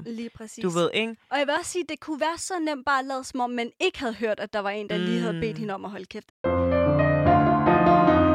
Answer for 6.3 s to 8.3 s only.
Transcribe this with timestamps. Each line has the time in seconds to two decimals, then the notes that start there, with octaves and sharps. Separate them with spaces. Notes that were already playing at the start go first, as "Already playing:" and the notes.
6.44 F2 C5
6.71 D5
6.86 D3
6.99 D#5
7.25 D2 F4
7.47 F4
7.66 F3 D#4
7.86 F4
8.07 F2 D#4